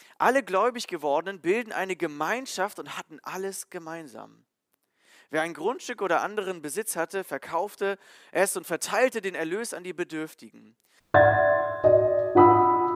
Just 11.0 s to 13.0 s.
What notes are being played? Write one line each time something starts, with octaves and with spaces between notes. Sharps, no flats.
D5 E5 F#5 C6 G#6 A6
F#4 D5 D#5
F4 F#5 B5 D#6 E6